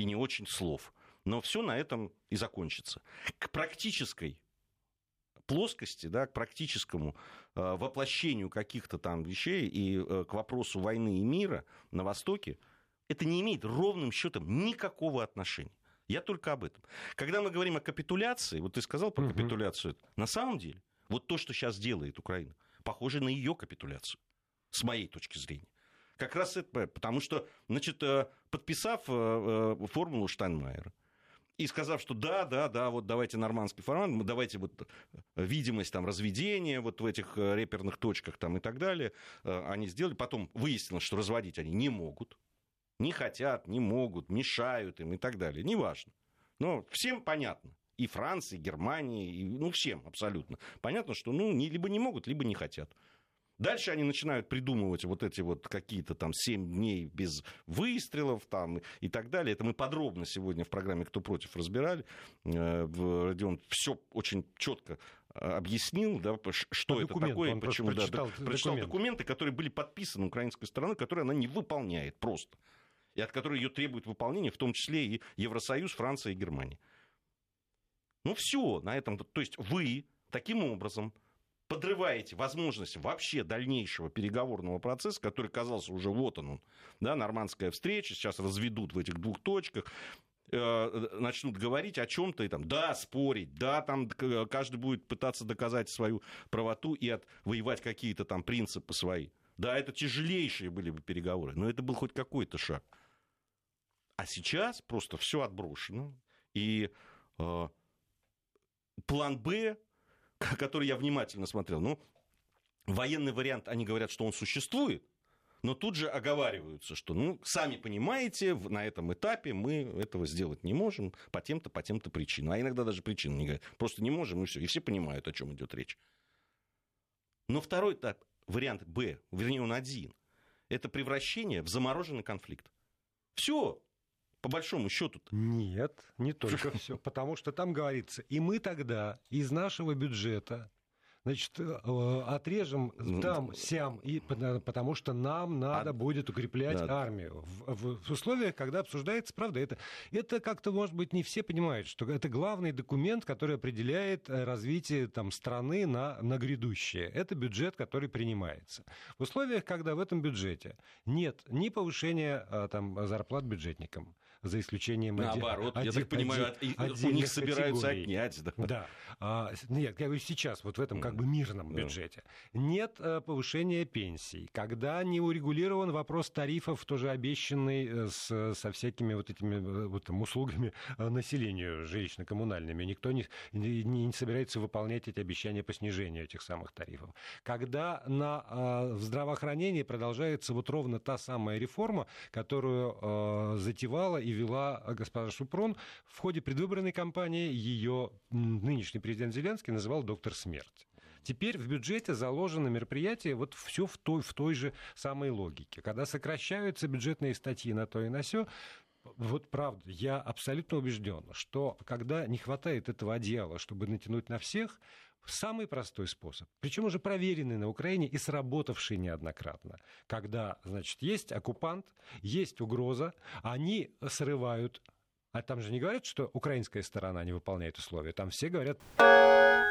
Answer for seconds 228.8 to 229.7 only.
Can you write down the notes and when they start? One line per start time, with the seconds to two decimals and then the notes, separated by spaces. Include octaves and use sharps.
228.99 A#3 G#4 C#5 F#5 F#6 G#6